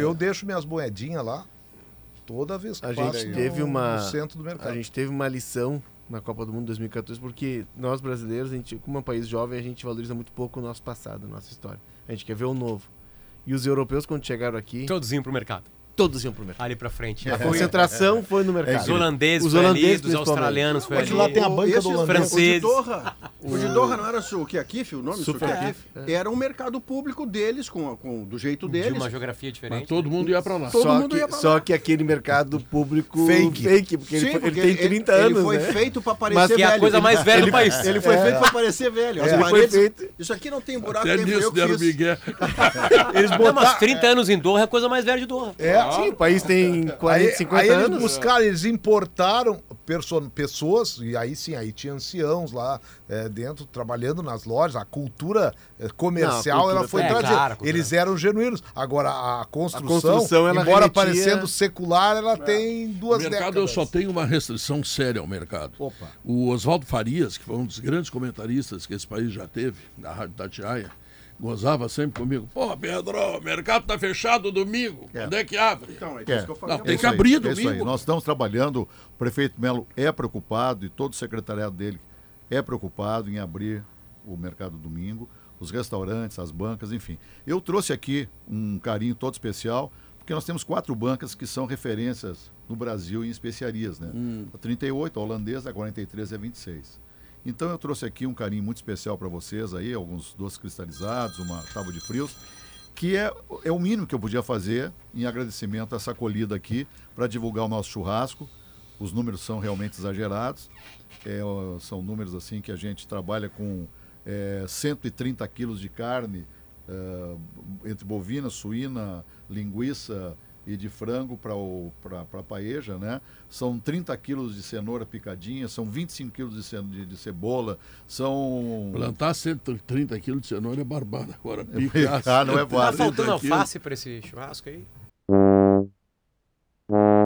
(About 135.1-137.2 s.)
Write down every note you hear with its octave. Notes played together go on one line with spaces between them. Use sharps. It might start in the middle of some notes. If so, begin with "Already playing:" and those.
G2
G#2